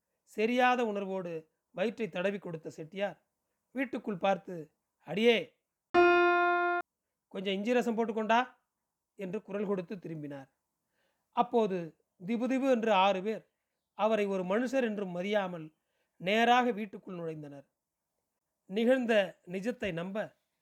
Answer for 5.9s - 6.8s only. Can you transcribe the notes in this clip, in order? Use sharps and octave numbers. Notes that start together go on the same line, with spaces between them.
F4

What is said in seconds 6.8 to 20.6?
கொஞ்சம் இஞ்சி ரசம் போட்டுக்கொண்டா? என்று குரல் கொடுத்து திரும்பினார். அப்போது திபு திபு என்று ஆறு பேர் அவரை ஒரு மனுஷர் என்றும் மதியாமல் நேராக வீட்டுக்குள் நுழைந்தனர். நிகழ்ந்த நிஜத்தை நம்ப